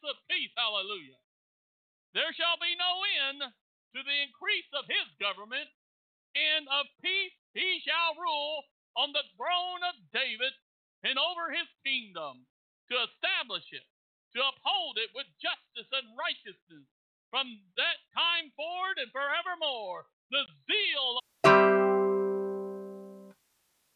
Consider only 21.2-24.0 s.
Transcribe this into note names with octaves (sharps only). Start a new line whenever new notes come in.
G3 C4 G4 E5